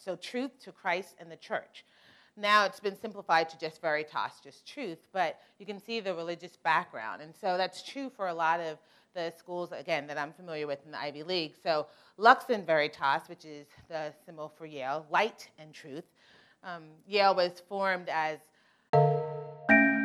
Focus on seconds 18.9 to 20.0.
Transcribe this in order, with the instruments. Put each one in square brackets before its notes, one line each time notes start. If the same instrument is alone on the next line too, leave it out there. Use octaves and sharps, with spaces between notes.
[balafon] D3 A4 D#5 [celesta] F5
[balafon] A3 C#4 E5 [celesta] G6 A#6 D7